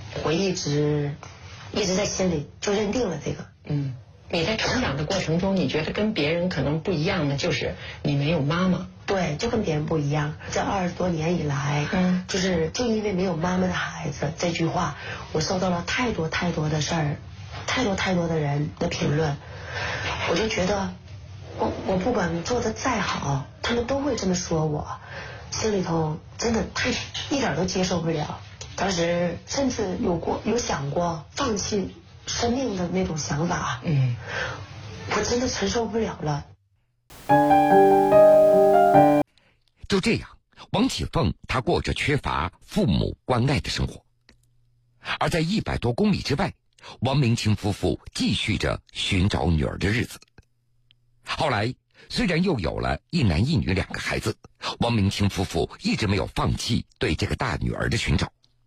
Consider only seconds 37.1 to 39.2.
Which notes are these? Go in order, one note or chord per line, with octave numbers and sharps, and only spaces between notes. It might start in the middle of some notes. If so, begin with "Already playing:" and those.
D3 G#5
G5
G3 G5
G5
D3 D#5
D#5
G3 D#5
F5
D3 G5